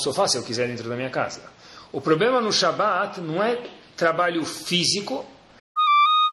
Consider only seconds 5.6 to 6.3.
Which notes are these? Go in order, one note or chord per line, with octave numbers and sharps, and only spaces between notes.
D#6
D6
D#6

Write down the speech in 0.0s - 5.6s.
sofá se eu quiser dentro da minha casa. O problema no Shabat não é trabalho físico,